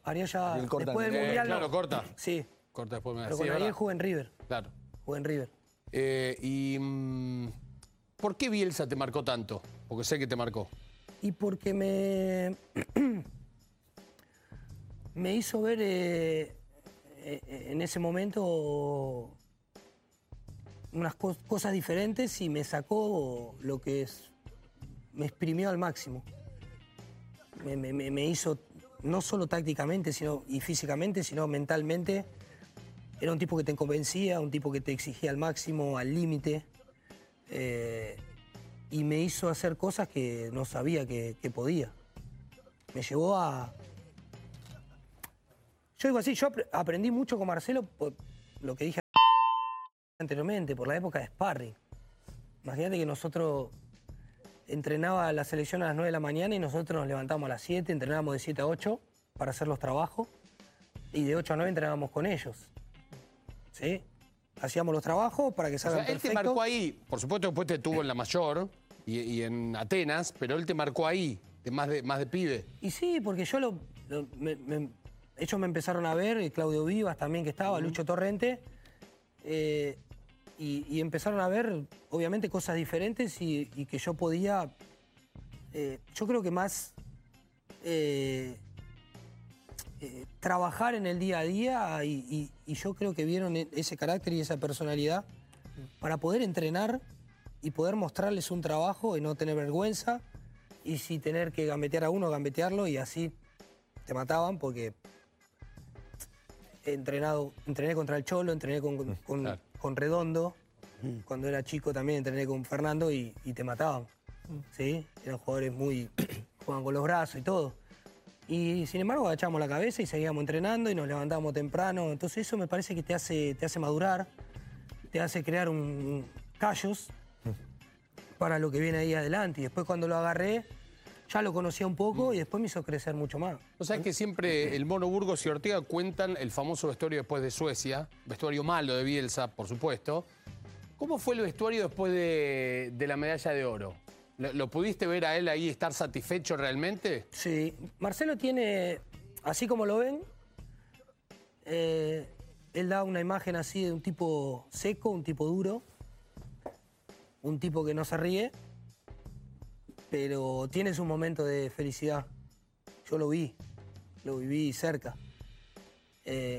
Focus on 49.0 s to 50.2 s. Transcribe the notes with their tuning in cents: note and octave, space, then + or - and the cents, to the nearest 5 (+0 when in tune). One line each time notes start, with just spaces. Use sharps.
A5 +45 C6 -35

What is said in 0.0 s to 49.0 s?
Ariel ya, Ariel corta después del Eh, Mundial claro, no. corta. Sí, Corta después me pero con Ariel jugué en River. Claro. Jugué en River. Eh, y. mm, ¿Por qué Bielsa te marcó tanto? Porque sé que te marcó. Y porque me. me hizo ver eh, eh, en ese momento unas cos- cosas diferentes y me sacó lo que es. me exprimió al máximo. Me- me hizo, no solo tácticamente sino, y físicamente, sino mentalmente. Era un tipo que te convencía, un tipo que te exigía al máximo, al límite. Eh, y me hizo hacer cosas que no sabía que, podía. Me llevó a... Yo digo así, yo apre- aprendí mucho con Marcelo por lo que dije